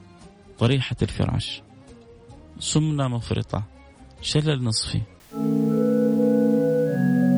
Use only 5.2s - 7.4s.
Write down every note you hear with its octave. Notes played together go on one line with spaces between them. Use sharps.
D#3 A3 C#4 A4
B4
B4
B4
C#3 F#3 B3 C#5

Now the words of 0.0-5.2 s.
طريحة الفراش. سمنة مفرطة. شلل نصفي.